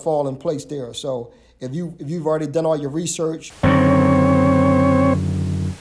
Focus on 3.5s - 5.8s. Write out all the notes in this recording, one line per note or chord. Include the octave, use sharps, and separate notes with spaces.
F#2 D3 D#3 C4 C#5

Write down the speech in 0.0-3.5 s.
fall in place there. So if you if you've already done all your research,